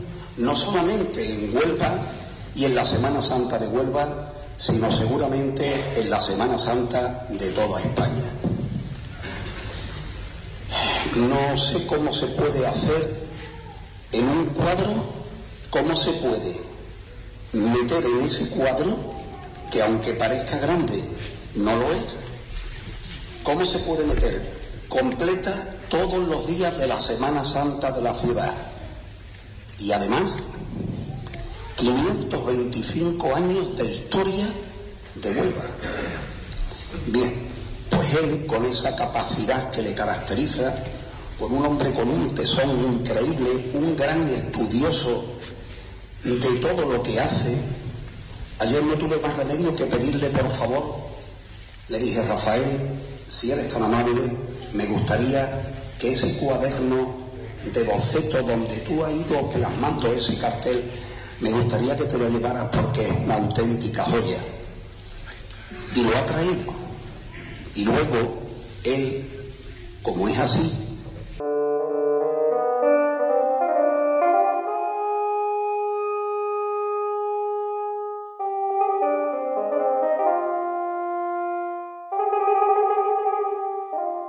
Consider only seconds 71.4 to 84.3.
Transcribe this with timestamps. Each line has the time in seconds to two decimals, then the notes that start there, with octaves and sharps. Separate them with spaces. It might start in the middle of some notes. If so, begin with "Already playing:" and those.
Already playing: D3
71.79 D#3
71.89 D3
72.20 D#3
72.51 B3
72.82 D4
73.19 B3
73.29 C4
73.61 F4
73.68 D#4
73.75 D4
74.21 F4
74.33 G4
74.46 F4
74.67 G#4
78.39 G4
78.70 G4
78.81 G#4
78.89 G4
79.02 D4
79.32 C4
79.56 G#3
79.72 D4
79.79 C4
80.02 D#4
80.19 G4
80.26 F4
82.12 G4
82.19 G#4
82.26 G4
82.32 G#4
82.40 G4
82.47 G#4
82.54 G4
82.62 G#4
82.69 G4
82.76 G#4
82.83 G4
82.90 G#4
82.97 G4
83.04 G#4
83.11 G4
83.18 G#4
83.25 G4
83.32 G#4
83.40 G4
83.93 D#4
83.98 F4